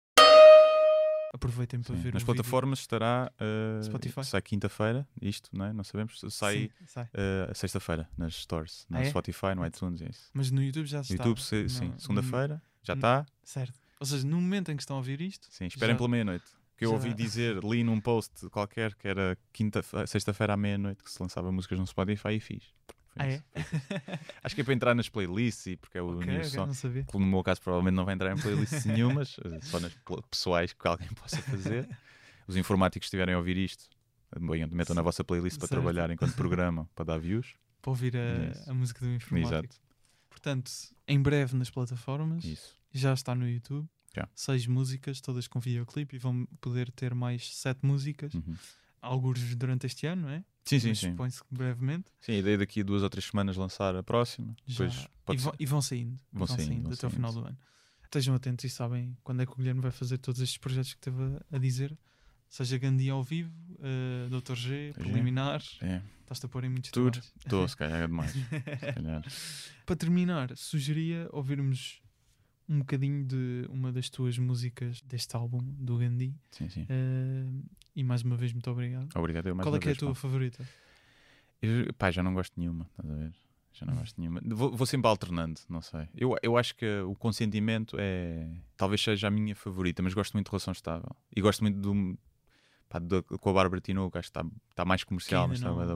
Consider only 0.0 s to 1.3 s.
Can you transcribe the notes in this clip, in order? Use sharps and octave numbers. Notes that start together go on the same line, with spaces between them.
D#5